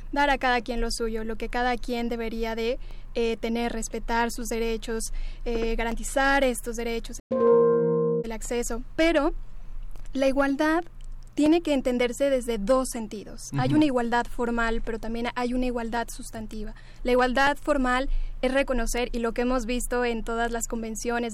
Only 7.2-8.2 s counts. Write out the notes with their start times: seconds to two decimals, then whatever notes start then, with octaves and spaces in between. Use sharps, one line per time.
7.31 A#3 C5
7.40 A#4
7.47 E3 C5
7.73 E3
7.94 A#3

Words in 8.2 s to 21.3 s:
el acceso. Pero la igualdad tiene que entenderse desde dos sentidos. Hay una igualdad formal, pero también hay una igualdad sustantiva. La igualdad formal es reconocer, y lo que hemos visto en todas las convenciones,